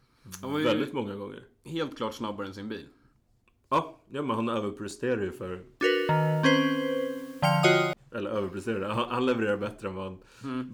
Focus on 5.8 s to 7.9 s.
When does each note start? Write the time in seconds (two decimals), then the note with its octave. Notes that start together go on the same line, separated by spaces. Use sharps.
5.81 D4 F#4 A#4 B4
6.09 D#3
6.43 C4 C#4 B4 C5
7.42 D3 F3 G5 F6 C#7 F7
7.63 F4 F#4 C#5 D#5 F#5 D#6